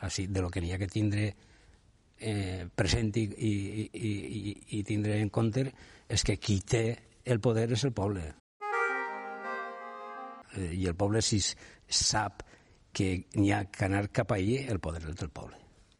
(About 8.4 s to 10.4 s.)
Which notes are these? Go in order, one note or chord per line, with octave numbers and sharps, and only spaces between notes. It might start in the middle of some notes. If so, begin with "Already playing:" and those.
G#4
G4 A#4
C4
G#3
G4
A#3 C5
A#3
G#4
A#3
C4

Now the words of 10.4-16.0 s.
Eh, I el poble, si sap que n'hi ha que anar cap allí, el poder és del poble.